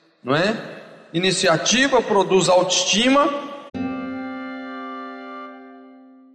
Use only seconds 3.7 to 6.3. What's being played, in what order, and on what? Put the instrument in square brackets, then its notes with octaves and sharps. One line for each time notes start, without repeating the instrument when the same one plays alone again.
[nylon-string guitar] C4 [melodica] G4 D5 F5